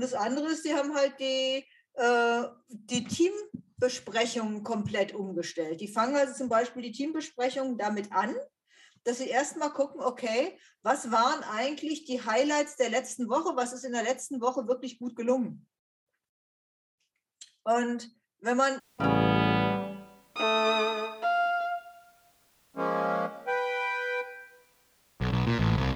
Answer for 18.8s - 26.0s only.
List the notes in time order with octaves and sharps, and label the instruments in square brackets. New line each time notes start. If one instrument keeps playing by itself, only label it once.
[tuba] A1 [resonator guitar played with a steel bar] C#3 C#4 [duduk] G3 [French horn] B3
[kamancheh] A3 D#6
F5
[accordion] F3 G#3 A#3 C#4
B4 G5
[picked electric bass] B1
B1
A#2
A1
C2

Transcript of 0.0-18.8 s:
das andere ist, sie haben halt die, äh, die Teambesprechungen komplett umgestellt. Die fangen also zum Beispiel die Teambesprechungen damit an, dass sie erstmal gucken, okay, was waren eigentlich die Highlights der letzten Woche? Was ist in der letzten Woche wirklich gut gelungen? Und wenn man